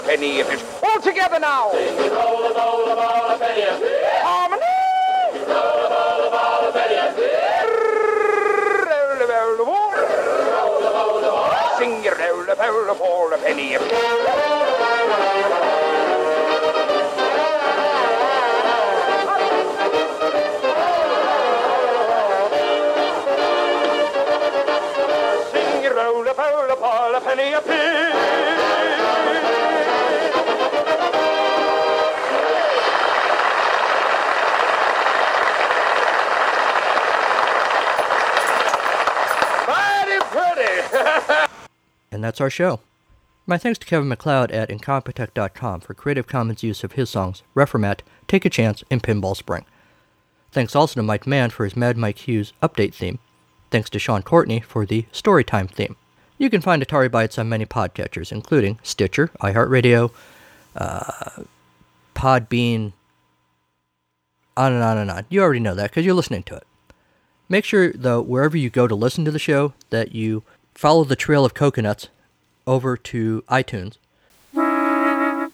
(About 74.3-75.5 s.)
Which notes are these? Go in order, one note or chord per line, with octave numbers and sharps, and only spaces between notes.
C#4 D#4 E4